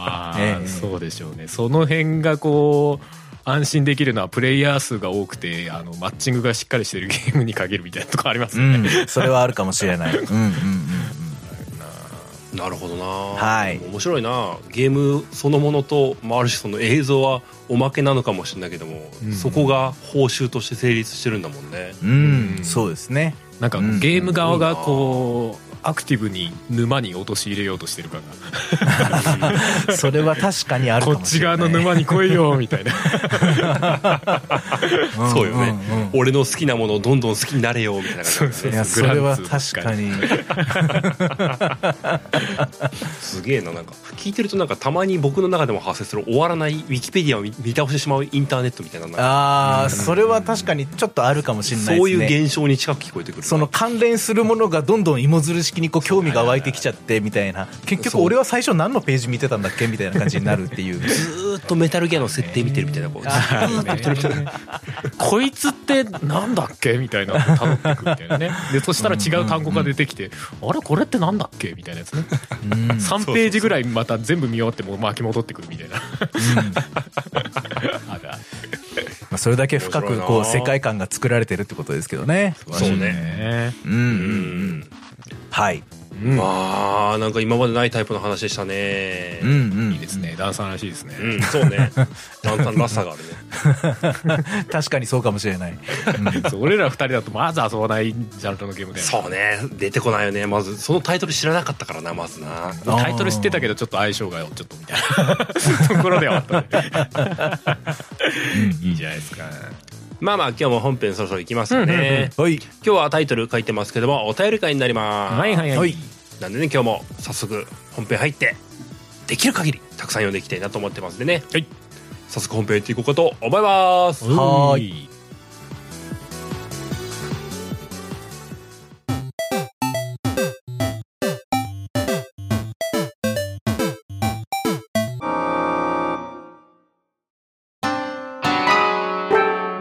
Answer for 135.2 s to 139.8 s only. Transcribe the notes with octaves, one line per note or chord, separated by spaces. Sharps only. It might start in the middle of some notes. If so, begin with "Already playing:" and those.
E2 A#2 F3 C#4 D#4 D6
C4 D4
F#3 G3 B3 D4
G#3 G#4 B5 D#6
G4 A4 G5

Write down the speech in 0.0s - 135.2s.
まあ、ええ。そうでしょうね。その辺がこう安心できるのはプレイヤー数が多くてあのマッチングがしっかりしてるゲームに限るみたいなとこありますね、ん、 それはあるかもしれない。うんうんうんうん。なるほどな。はい。面白いな。ゲームそのものと、まあ、ある種その映像はおまけなのかもしれないけども、うん。そこが報酬として成立してるんだもんね。うん、うん。そうですね。なんかうん。ゲーム側がこうアクティブに沼に陥れようとしてる感がそれは確かにあるかこっちもしれない。側の沼に来いよみたいな。うんそうよね、んうん。俺の好きなものをどんどん好きになれよみたいな。感じでいや、それは確かに。すげえななんか。聞いてるとなんかたまに僕の中でも発生する終わらないウィキペディアを見見倒してしまうインターネットみたいなああ、それは確かにちょっとあるかもしれないですね。そういう現象に近く聞こえてくるその関連するものがどんどん芋づる式にこう興味が湧いてきちゃってみたいな。結局俺は最初何のページ見てたんだっけみたいな感じになるっていう。ずーっとメタルギアの設定見てるみたいなこうこいつってなんだっけみたいなのを辿っていくみたいなね。でそしたら違う単語が出てきて、あれ？これってなんだっけみたいなやつね。3ページぐらいまた全部見終わっても巻き戻ってくるみたいな。まあそれだけ深くこう世界観が作られてるってことですけどね。そうね。ねうんうん。うんはい。まあなんか今までないタイプの話でしたね。うんうんいいですね。ダンサーらしいですね、うん そうね。だんだんらしさがあるね。確かにそうかもしれない。そう俺ら二人だとまず遊ばないジャンルのゲームで。そうね。出てこないよね。まずそのタイトル知らなかったからなまずな。タイトル知ってたけどちょっと相性がちょっとみたいな。ところではあったんでいいじゃないですかまあまあ今日も本編そろそろ行きますかね、はい。今日はタイトル書いてますけどもお便り会になります。はいはいはい、はいなんでね今日も早速本編入ってできる限りたくさん読んでいきたいなと思ってますんでね。はい。早速本編行っていこうかと思います。はーい